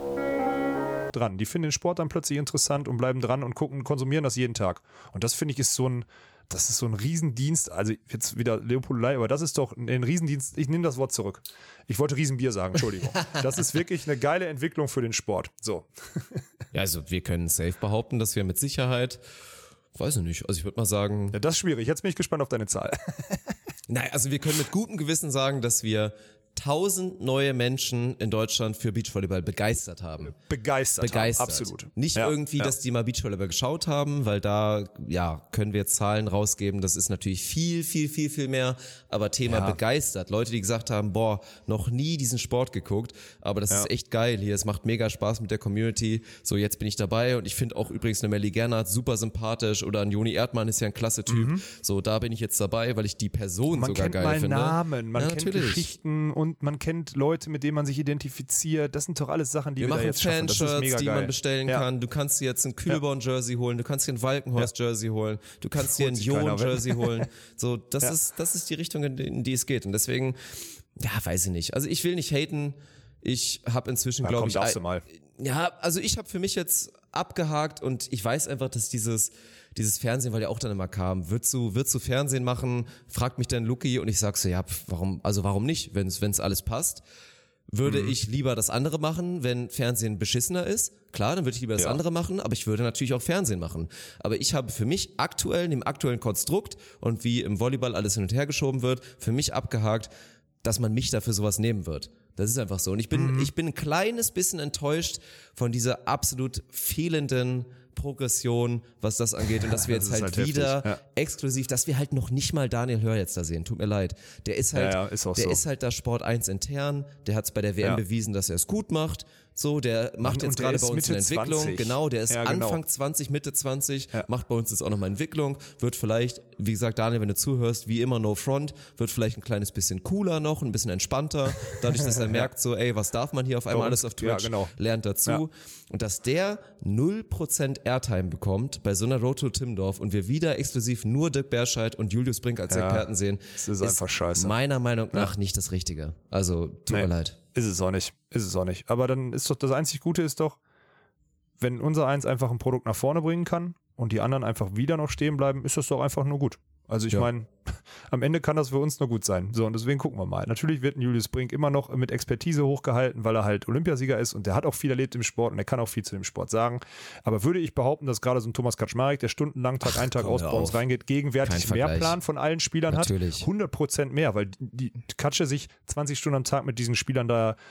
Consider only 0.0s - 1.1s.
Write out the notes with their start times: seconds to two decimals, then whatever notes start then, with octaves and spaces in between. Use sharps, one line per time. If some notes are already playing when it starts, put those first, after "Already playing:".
Already playing: C#2
0.16 C#4
0.30 C#2
0.37 C4
0.45 C#4
0.75 C#3 D#4